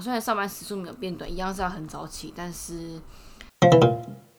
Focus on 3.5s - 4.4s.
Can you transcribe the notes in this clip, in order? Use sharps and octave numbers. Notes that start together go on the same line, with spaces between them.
F3
E3
A#2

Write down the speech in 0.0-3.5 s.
虽然上班时数没有变短，一样是要很早起，但是，